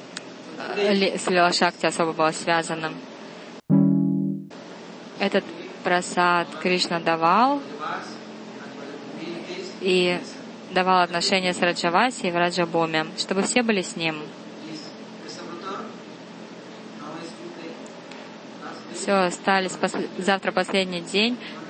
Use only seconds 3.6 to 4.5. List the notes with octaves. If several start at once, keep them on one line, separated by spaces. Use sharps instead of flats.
D#3 G3 C#4 E4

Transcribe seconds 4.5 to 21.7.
Этот просад Кришна давал, и давал отношения с Раджаваси и в Раджабоме, чтобы все были с ним. Все, стали пос... завтра последний день